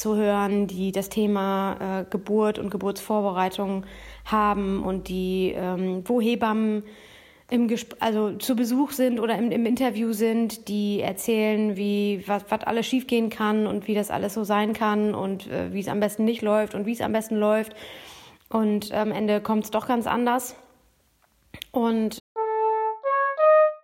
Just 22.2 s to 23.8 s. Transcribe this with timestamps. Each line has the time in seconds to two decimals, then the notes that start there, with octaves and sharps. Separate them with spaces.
22.37 A4
23.05 C#5
23.38 D#5